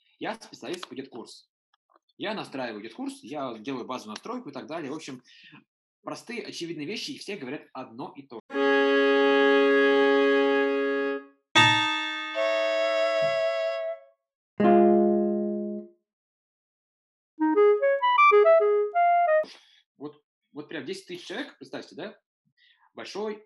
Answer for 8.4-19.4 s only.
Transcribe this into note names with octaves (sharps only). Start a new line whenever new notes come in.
C#4 G#4
D#4 A5 A#5
C#5 E5
G#3 F4
D#4
G#4
C#5
B5
D6
G#4
E5
G#4
F5
D#5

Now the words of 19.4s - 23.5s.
же. Вот, вот прям 10 тысяч человек, представьте, да, большой